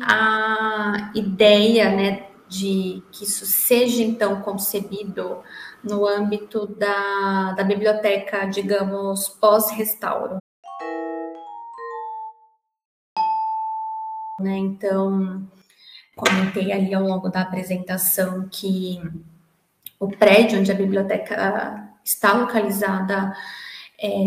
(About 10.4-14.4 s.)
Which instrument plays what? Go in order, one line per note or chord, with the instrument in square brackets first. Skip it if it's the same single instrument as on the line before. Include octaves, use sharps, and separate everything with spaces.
[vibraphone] F5 G5 C#6
E4 A#4 B4 E5 G#5
G#5
A#5
A#4 C6
A5
[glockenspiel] A5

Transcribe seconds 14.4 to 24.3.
né? Então, comentei ali ao longo da apresentação que o prédio onde a biblioteca está localizada é,